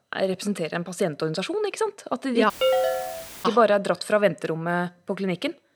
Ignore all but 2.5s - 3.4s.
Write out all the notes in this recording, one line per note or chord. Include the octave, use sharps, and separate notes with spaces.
C5
F#5
E5